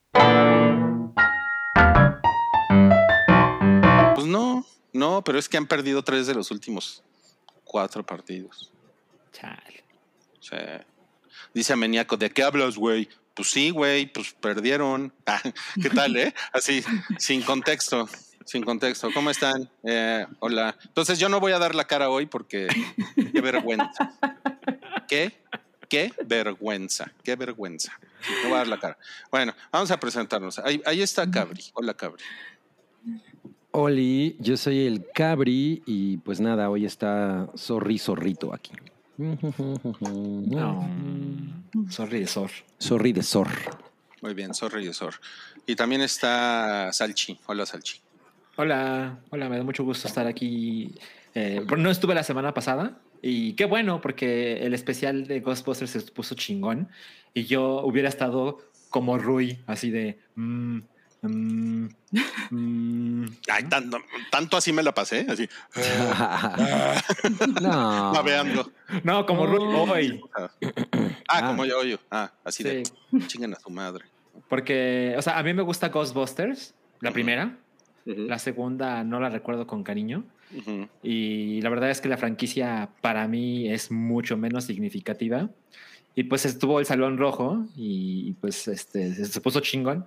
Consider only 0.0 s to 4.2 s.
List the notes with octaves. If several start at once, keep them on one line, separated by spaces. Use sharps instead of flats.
A#2 D3 E3 B3 A4
G#5 F6 A#6
D#2 G3 B3 F5 A5 F6
C#3 E3 F#3 D5 G#6
A#5
A5
G2
E5
A6
B1
C6
G2
B1
E4